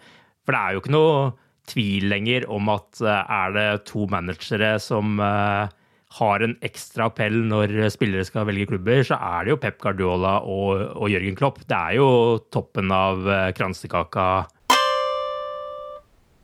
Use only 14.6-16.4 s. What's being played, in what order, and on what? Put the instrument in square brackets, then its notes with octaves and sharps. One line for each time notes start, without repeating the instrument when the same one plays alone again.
[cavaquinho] C5 D5 C6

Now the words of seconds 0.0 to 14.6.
For det er jo ikke noe tvil lenger om at eh, er det to managere som eh, har en ekstra appell når spillere skal velge klubber, så er det jo Pep Guardiola og, og Jørgen Klopp. Det er jo toppen av eh, kransekaka